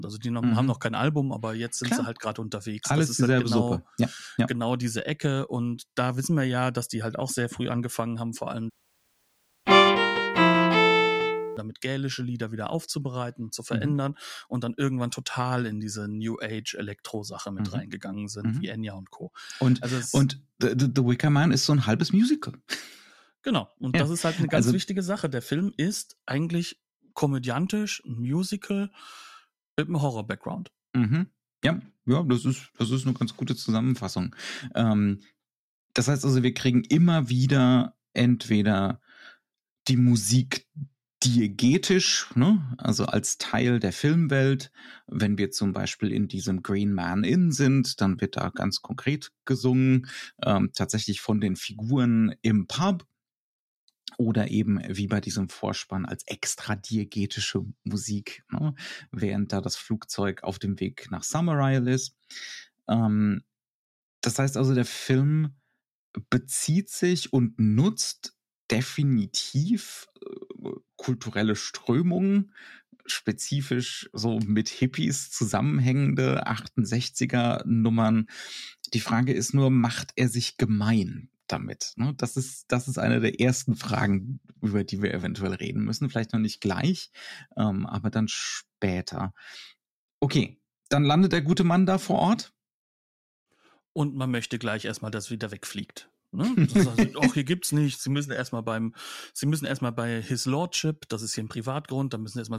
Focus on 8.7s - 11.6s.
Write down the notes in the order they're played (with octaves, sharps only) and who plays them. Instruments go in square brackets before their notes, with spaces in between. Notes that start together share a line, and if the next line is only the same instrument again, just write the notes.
[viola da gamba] G3 F4 D5
A#4
F3 E4
A4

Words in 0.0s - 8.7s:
Also die noch, mhm. haben noch kein Album, aber jetzt sind Klar. sie halt gerade unterwegs. Alles das ist halt genau, ja, ja. genau diese Ecke. Und da wissen wir ja, dass die halt auch sehr früh angefangen haben, vor allem